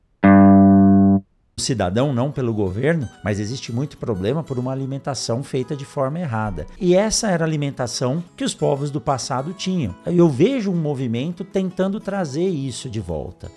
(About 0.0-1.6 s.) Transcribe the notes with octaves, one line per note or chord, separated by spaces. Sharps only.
G2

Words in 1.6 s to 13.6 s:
cidadão, não pelo governo, mas existe muito problema por uma alimentação feita de forma errada. E essa era a alimentação que os povos do passado tinham. Eu vejo um movimento tentando trazer isso de volta.